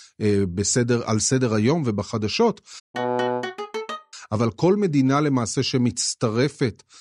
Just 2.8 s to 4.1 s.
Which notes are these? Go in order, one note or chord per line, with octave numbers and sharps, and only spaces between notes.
B2 F#4
F#4
F#4
G#4
A4
D#5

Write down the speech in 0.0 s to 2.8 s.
אה, בסדר, על סדר היום ובחדשות,